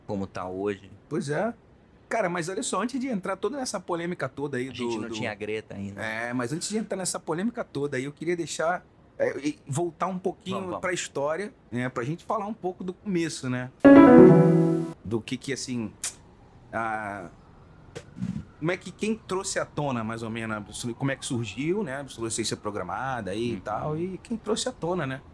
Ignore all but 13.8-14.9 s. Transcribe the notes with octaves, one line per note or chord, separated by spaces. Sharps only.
C#4
E4
B3
F#3
E3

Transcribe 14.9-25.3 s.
Do que que, assim. A... Como é que quem trouxe à tona, mais ou menos, a como é que surgiu, né? A obsolescência programada aí e Uhum. tal, e quem trouxe à tona, né?